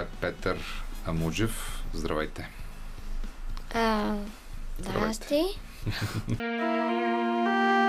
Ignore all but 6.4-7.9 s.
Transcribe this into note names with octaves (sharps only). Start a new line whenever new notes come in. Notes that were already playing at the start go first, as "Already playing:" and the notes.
Already playing: A#3
E4
F4
G4